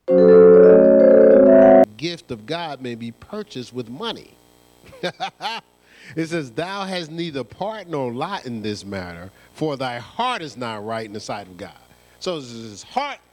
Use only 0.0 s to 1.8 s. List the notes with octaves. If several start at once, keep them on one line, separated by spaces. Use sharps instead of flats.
F#3 C#4 F#4 C5
A4
A4
C#5
D#5
A3 C#4 F#4 C#5
C#5
C5
A4
C5
G#3 C4 F#4 C#5
E5
F#5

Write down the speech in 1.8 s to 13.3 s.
gift of God may be purchased with money. it says, Thou hast neither part nor lot in this matter, for thy heart is not right in the sight of God. So it's his heart